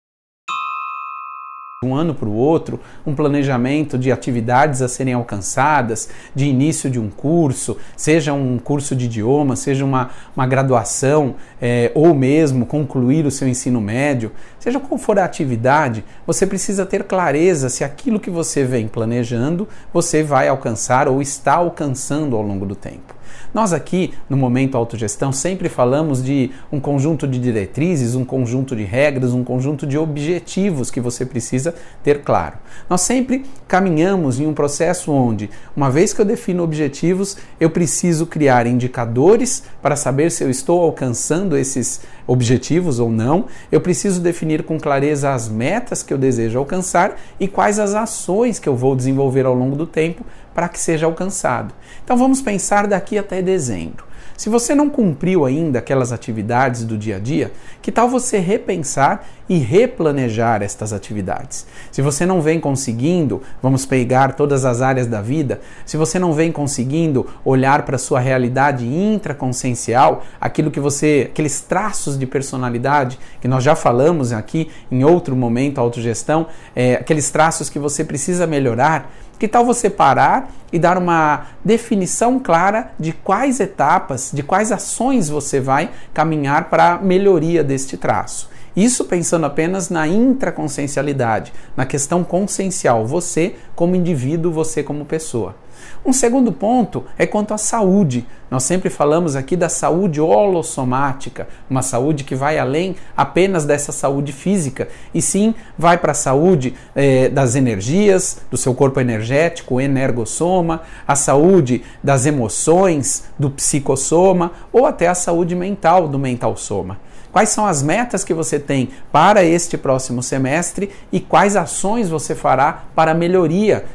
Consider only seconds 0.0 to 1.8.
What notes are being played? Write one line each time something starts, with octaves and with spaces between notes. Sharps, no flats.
C6 C#6 D#6 E6 D#7 E7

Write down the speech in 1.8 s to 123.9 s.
um ano para o outro, um planejamento de atividades a serem alcançadas, de início de um curso, seja um curso de idioma, seja uma, uma graduação, é, ou mesmo concluir o seu ensino médio, seja qual for a atividade, você precisa ter clareza se aquilo que você vem planejando você vai alcançar ou está alcançando ao longo do tempo. Nós aqui, no Momento Autogestão, sempre falamos de um conjunto de diretrizes, um conjunto de regras, um conjunto de objetivos que você precisa ter claro. Nós sempre caminhamos em um processo onde, uma vez que eu defino objetivos, eu preciso criar indicadores para saber se eu estou alcançando esses objetivos ou não. Eu preciso definir com clareza as metas que eu desejo alcançar e quais as ações que eu vou desenvolver ao longo do tempo para que seja alcançado. Então vamos pensar daqui até dezembro. Se você não cumpriu ainda aquelas atividades do dia a dia, que tal você repensar e replanejar estas atividades? Se você não vem conseguindo, vamos pegar todas as áreas da vida, se você não vem conseguindo olhar para sua realidade intraconsciencial, aquilo que você, aqueles traços de personalidade que nós já falamos aqui em outro momento, autogestão, é, aqueles traços que você precisa melhorar, que tal você parar e dar uma definição clara de quais etapas, de quais ações você vai caminhar para a melhoria deste traço? Isso pensando apenas na intraconsciencialidade, na questão consciencial, você como indivíduo, você como pessoa. Um segundo ponto é quanto à saúde. Nós sempre falamos aqui da saúde holossomática, uma saúde que vai além apenas dessa saúde física, e sim vai para a saúde eh, das energias, do seu corpo energético, energossoma, a saúde das emoções, do psicossoma, ou até a saúde mental, do mental soma. Quais são as metas que você tem para este próximo semestre e quais ações você fará para a melhoria